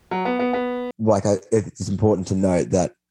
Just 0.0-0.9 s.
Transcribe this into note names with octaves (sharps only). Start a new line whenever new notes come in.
F#3
B3
B3
B3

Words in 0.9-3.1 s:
Like I, it's important to note that